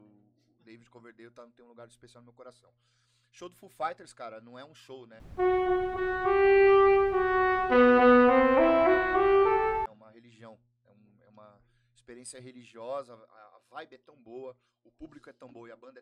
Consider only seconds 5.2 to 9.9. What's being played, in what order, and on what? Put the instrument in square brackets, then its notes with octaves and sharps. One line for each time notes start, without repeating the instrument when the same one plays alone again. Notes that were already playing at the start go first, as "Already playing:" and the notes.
[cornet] F#4
F#4
F#4
G4
F#4
B3
B3
C4
E4
F#4
G4
A4